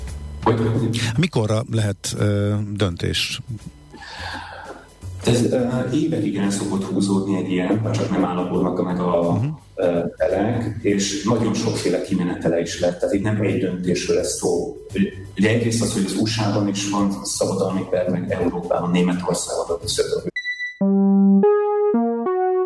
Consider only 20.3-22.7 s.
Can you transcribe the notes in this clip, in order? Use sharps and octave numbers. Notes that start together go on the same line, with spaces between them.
B6
G3
G#4
A#3
F#4